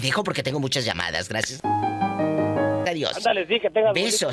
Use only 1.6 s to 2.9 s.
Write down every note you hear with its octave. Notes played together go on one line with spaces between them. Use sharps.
G#2 G#5
G#2 G5
G3 G5
D#3 D#5
G#2 D#5
G#2 C#5